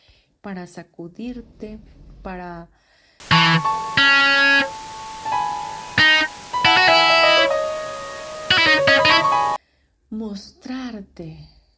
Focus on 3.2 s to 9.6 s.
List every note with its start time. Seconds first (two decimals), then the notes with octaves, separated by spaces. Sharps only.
3.32 E3 A5 C#6
3.65 A5 C#6
3.98 C#4
5.25 A5
5.32 G#5 B5
5.99 D#4
6.53 B5
6.65 E4 F#5 A5
6.77 F#4 F#5
6.87 E4 E5 G#5
7.10 E5
7.23 D#5
7.37 C#5
7.50 D#5
8.51 F#4
8.58 E4
8.65 D#4 C#5
8.78 C#5
8.88 C#4 D#5
8.99 B5
9.05 D#4
9.09 E4 A5 C#6
9.24 C#6
9.32 G#5 B5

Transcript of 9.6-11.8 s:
mostrarte